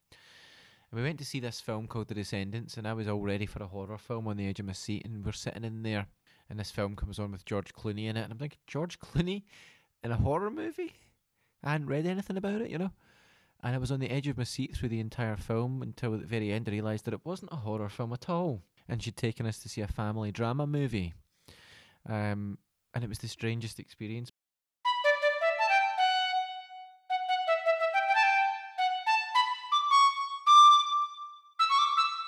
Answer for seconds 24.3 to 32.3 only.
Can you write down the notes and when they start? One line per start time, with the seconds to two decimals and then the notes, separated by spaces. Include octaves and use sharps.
24.85 B5
25.04 D5
25.22 D5
25.41 E5
25.59 A5
25.69 G5
25.98 F#5
27.10 F#5
27.29 F#5
27.47 E5
27.66 E5
27.80 E5
27.94 G5
28.08 G5
28.15 A5
28.23 G5
28.78 F#5
29.06 A5
29.35 B5
29.72 D6
29.91 C#6
30.47 D6
31.59 E6
31.70 C#6
31.79 D6
31.97 E6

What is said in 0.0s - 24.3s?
And we went to see this film called The Descendants, and I was all ready for a horror film on the edge of my seat, and we're sitting in there, and this film comes on with George Clooney in it, and I'm thinking, George Clooney in a horror movie? I hadn't read anything about it, you know? And I was on the edge of my seat through the entire film until at the very end I realised that it wasn't a horror film at all. And she'd taken us to see a family drama movie. Um, and it was the strangest experience